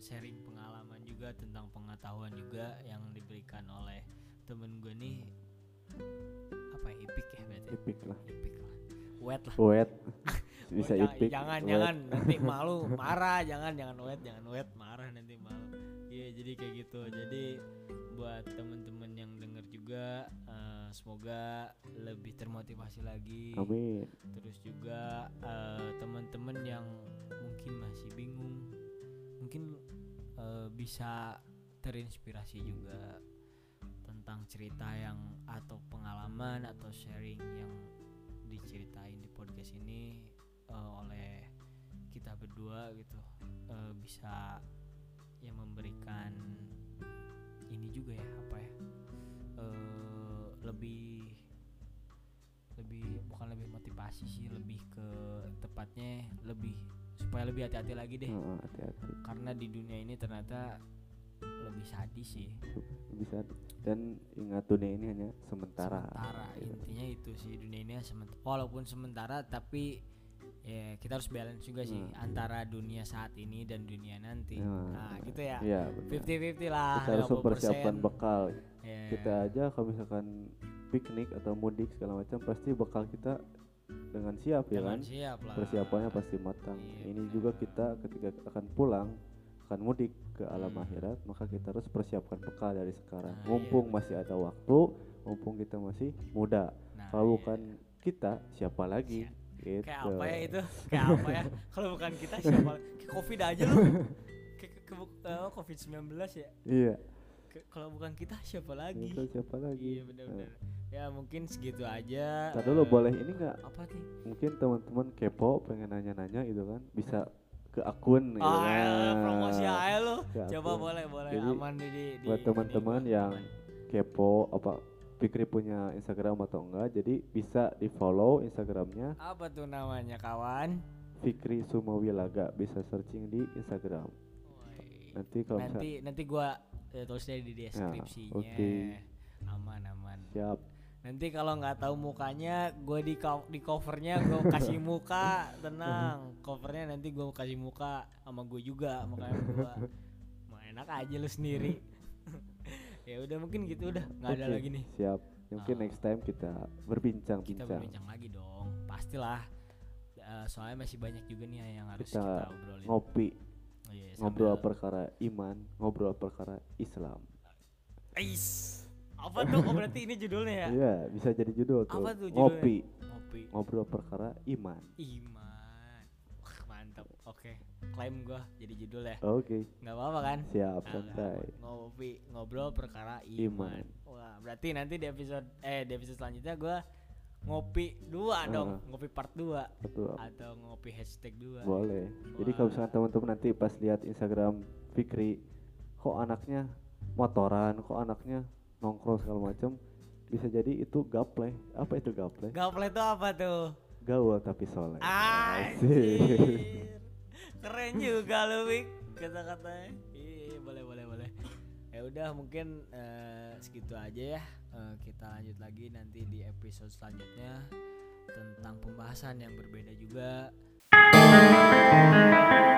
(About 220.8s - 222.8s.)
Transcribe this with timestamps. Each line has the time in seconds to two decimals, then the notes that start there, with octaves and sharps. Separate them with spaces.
220.93 G#4
221.13 D#3 G3 A3
221.32 G#3
221.52 E4
221.72 C4
221.92 D#3
222.12 G#3
222.32 E4
222.51 C4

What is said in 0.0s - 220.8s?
sharing pengalaman juga tentang pengetahuan juga yang diberikan oleh temen gue nih apa ya? Ipik ya berarti Ipik lah. Ipik lah. Wet lah. Wet. Bisa Oh, ipik jangan wet. jangan. Nanti malu. Marah. Jangan jangan wet. Jangan wet. Marah nanti malu. Iya jadi kayak gitu. Jadi buat temen-temen yang denger juga eh, semoga lebih termotivasi lagi. Amin. Terus juga eh, teman-teman yang mungkin masih bingung mungkin eh, bisa terinspirasi juga tentang cerita yang atau pengalaman atau sharing yang diceritain di podcast ini eh, oleh kita berdua gitu eh, bisa yang memberikan ini juga ya apa ya eh, lebih lebih bukan lebih motivasi sih lebih ke tepatnya lebih supaya lebih hati-hati lagi deh. Hati-hati. Karena di dunia ini ternyata lebih sadis sih. Bisa dan ingat dunia ini hanya sementara. Sementara. Intinya itu sih dunia ini sementara. Walaupun sementara tapi ya kita harus balance juga sih Hmm. antara dunia saat ini dan dunia nanti. Hmm. nah gitu ya. Benar. 50-50 lah kita harus 50%. mempersiapkan bekal. Ya. kita aja kalau misalkan piknik atau mudik segala macam pasti bekal kita dengan siap ya Dengan kan? siap lah. Persiapannya pasti matang. Iya, ini juga kita ketika akan pulang akan mudik ke alam Hmm. akhirat maka kita harus persiapkan bekal dari sekarang. Nah, iya, mumpung benar. masih ada waktu mumpung kita masih muda Nah, kalau iya. bukan kita siapa lagi? Gitu. Kayak apa ya itu? Kayak apa ya? Kalau bukan kita siapa? Kayak covid aja lu. Kayak ke, ke, eh, covid 19 ya? Iya. Kalau bukan kita siapa lagi? Itu siapa lagi? Iya benar-benar. Ya mungkin segitu aja. Ntar dulu eh, boleh ini nggak? Apa nih mungkin teman-teman kepo pengen nanya-nanya gitu kan? Bisa ke akun gitu ah kan. ya, promosi aja Ke coba boleh boleh Jadi, aman di, di buat teman-teman yang aman. kepo apa Fikri punya Instagram atau enggak jadi bisa di follow Instagramnya apa tuh namanya kawan Fikri Sumawilaga bisa searching di Instagram Woi. nanti kalau bisa nanti nanti gua eh, tulisnya di deskripsinya oke. aman aman siap Nanti kalau nggak tahu mukanya, gue di co- di covernya gue kasih muka, tenang. Covernya nanti gue kasih muka sama gue juga, makanya gue mau enak aja lu sendiri. ya udah mungkin gitu udah, nggak ada lagi nih. siap mungkin Ah. next time kita Kita berbincang-bincang berbincang lagi dong, pastilah. Eh, soalnya masih banyak juga nih yang harus Kita kita, obrolin. ngopi Oh iya, ngobrol sambil- perkara iman ngobrol perkara Islam Ais. Apa tuh? Oh berarti ini judulnya ya? Iya bisa jadi judul tuh Apa tuh judulnya? ngopi Ngopi. ngobrol perkara iman Iman. Wah, mantap. Oke, klaim gua jadi judul ya. oke nggak apa-apa kan? siap Nah, santai ngopi ngobrol perkara iman. Iman. Wah, berarti nanti di episode eh di episode selanjutnya gua ngopi dua Ah. dong, ngopi part 2 betul atau ngopi hashtag 2 boleh jadi kalau misalkan teman-teman nanti pas lihat Instagram Fikri kok anaknya motoran kok anaknya nongkrong segala macam bisa jadi itu gaple apa itu gaple Gaple itu apa tuh? gaul tapi soleh. Asik. Keren juga lu, Wik. Kata-katanya. Iya, boleh boleh boleh. Ya udah mungkin eh, segitu aja ya. Eh, kita lanjut lagi nanti di episode selanjutnya tentang pembahasan yang berbeda juga